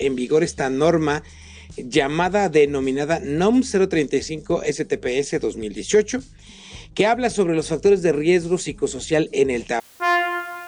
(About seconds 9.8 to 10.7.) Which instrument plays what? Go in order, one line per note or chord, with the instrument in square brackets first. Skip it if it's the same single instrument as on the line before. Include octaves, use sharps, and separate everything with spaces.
[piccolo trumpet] F4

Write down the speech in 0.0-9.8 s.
en vigor esta norma llamada denominada NOM 035 STPS 2018 que habla sobre los factores de riesgo psicosocial en el,